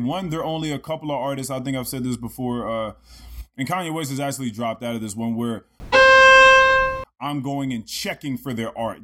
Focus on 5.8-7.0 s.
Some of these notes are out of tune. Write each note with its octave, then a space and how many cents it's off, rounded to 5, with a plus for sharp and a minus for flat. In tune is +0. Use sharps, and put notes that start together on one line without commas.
C5 +15